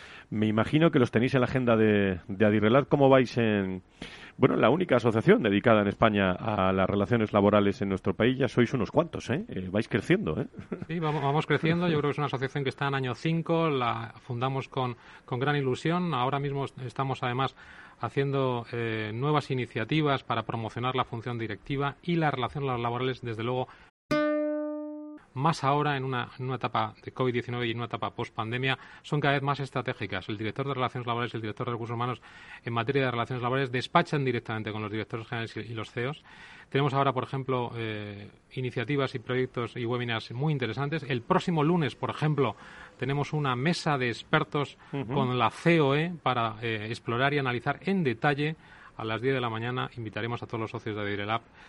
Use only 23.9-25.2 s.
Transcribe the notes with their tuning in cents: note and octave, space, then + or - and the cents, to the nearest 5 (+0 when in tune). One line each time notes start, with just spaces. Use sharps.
D4 +40